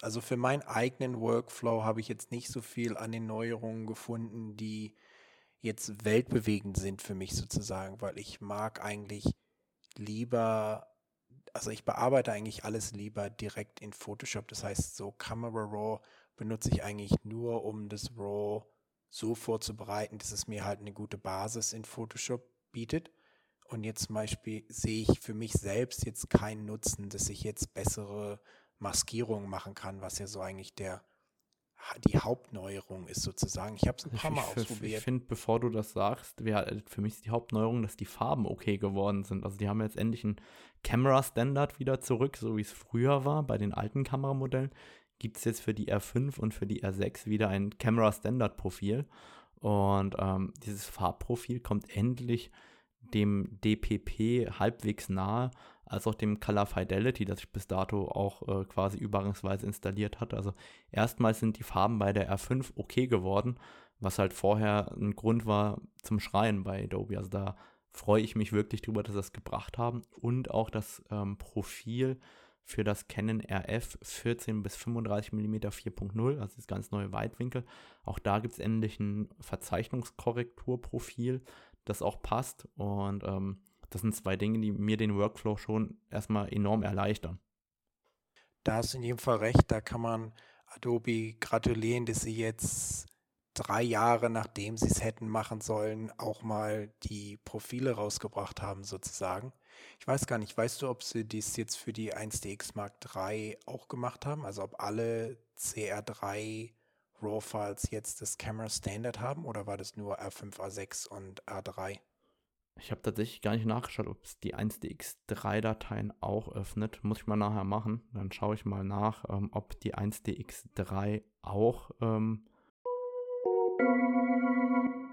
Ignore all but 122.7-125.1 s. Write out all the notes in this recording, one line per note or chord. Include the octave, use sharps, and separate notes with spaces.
B4
F#4 A#4
B3 C4 F5 B5 C#6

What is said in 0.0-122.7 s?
Also für meinen eigenen Workflow habe ich jetzt nicht so viel an den Neuerungen gefunden, die jetzt weltbewegend sind für mich sozusagen, weil ich mag eigentlich lieber, also ich bearbeite eigentlich alles lieber direkt in Photoshop. Das heißt, so Camera Raw benutze ich eigentlich nur, um das RAW so vorzubereiten, dass es mir halt eine gute Basis in Photoshop bietet. Und jetzt zum Beispiel sehe ich für mich selbst jetzt keinen Nutzen, dass ich jetzt bessere Maskierungen machen kann, was ja so eigentlich der die Hauptneuerung ist sozusagen. Ich habe es ein paar Mal ich, ausprobiert. Ich finde, bevor du das sagst, wär, für mich ist die Hauptneuerung, dass die Farben okay geworden sind. Also die haben jetzt endlich einen Camera Standard wieder zurück, so wie es früher war bei den alten Kameramodellen. Gibt es jetzt für die R5 und für die R6 wieder ein Camera Standard Profil. Und ähm, dieses Farbprofil kommt endlich dem DPP halbwegs nahe, als auch dem Color Fidelity, das ich bis dato auch äh, quasi übergangsweise installiert hatte. Also erstmals sind die Farben bei der R5 okay geworden, was halt vorher ein Grund war zum Schreien bei Adobe. Also da freue ich mich wirklich drüber, dass sie das gebracht haben und auch das ähm, Profil für das Canon RF 14 bis 35 mm 4.0, also das ganz neue Weitwinkel. Auch da gibt es endlich ein Verzeichnungskorrekturprofil, das auch passt. Und ähm, das sind zwei Dinge, die mir den Workflow schon erstmal enorm erleichtern. Da hast du in jedem Fall recht, da kann man Adobe gratulieren, dass sie jetzt drei Jahre nachdem sie es hätten machen sollen, auch mal die Profile rausgebracht haben, sozusagen. Ich weiß gar nicht, weißt du, ob sie dies jetzt für die 1DX Mark III auch gemacht haben? Also ob alle CR3 RAW-Files jetzt das Camera Standard haben oder war das nur R5, A6 und R3? Ich habe tatsächlich gar nicht nachgeschaut, ob es die 1DX3-Dateien auch öffnet. Muss ich mal nachher machen. Dann schaue ich mal nach, ähm, ob die 1DX3 auch ähm,